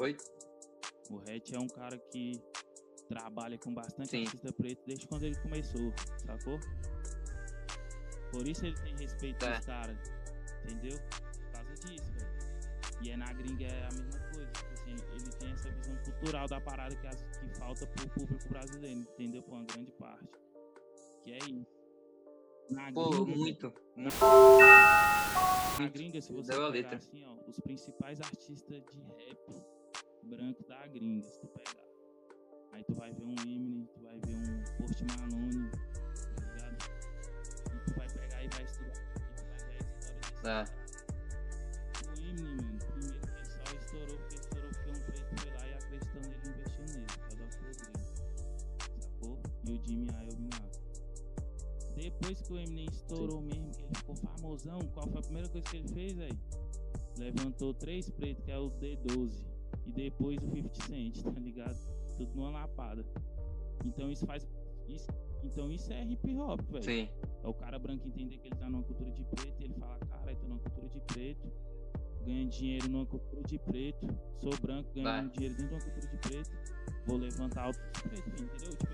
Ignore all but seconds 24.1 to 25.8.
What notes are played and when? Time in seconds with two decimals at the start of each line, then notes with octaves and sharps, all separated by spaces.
24.21 G4 E5 A5 C6 E6
24.59 G#5 D#6 F6 F#6 A#6 E7
25.35 F#5 C#6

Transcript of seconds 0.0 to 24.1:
Oi? O Hatch é um cara que trabalha com bastante Sim. artista preto desde quando ele começou, sacou? Por isso ele tem respeito é. dos caras, entendeu? Por causa disso, velho. E é na gringa é a mesma coisa. Tipo assim, ele tem essa visão cultural da parada que, que falta pro público brasileiro, entendeu? Por uma grande parte. Que é isso. Na Pô, gringa, muito, na